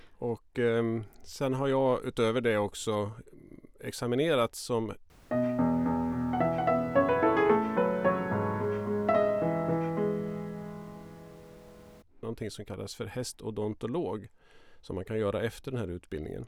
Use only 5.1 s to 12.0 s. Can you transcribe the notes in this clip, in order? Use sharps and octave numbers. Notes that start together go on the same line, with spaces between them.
B2 D#5
E2
E2
B2
F#5
E3 E5
F#5
B3 E5
F#2 C#5
B4
E4 A4
G#4
A3 A4
F#3 B4
F#3 C#5
G#2
G#3
G#3
E5
G#3 D#5
E3
E3
G#3